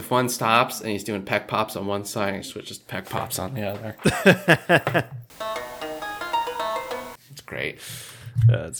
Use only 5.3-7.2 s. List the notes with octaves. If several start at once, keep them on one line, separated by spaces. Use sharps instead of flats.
A3
B2
D#3
G#4
F4
A#5
B4
A3
C5
B3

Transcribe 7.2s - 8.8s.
it's great. That's